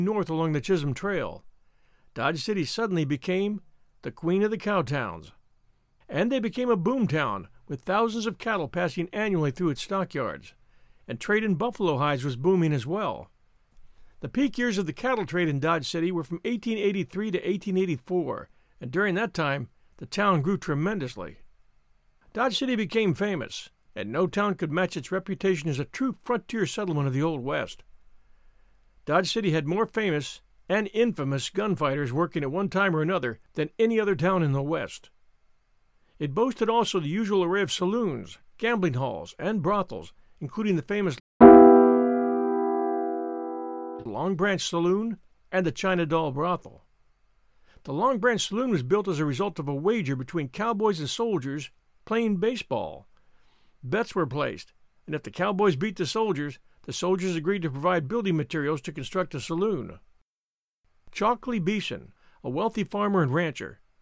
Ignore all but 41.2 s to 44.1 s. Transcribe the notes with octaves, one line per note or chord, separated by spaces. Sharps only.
B3 E4 G4 F5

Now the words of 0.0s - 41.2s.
north along the Chisholm Trail. Dodge City suddenly became the queen of the cow towns. And they became a boom town, with thousands of cattle passing annually through its stockyards and trade in buffalo hides was booming as well. The peak years of the cattle trade in Dodge City were from 1883 to 1884, and during that time, the town grew tremendously. Dodge City became famous, and no town could match its reputation as a true frontier settlement of the Old West. Dodge City had more famous and infamous gunfighters working at one time or another than any other town in the West. It boasted also the usual array of saloons, gambling halls, and brothels including the famous